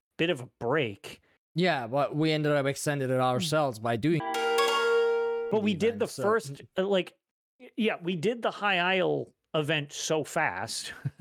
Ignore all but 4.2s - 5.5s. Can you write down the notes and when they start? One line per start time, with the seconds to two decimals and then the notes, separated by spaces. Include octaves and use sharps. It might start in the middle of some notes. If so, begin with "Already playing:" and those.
Already playing: A#3 E4 G4
4.34 A#4
4.58 C#5
4.68 A#4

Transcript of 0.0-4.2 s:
bit of a break, yeah, but we ended up extending it ourselves by doing.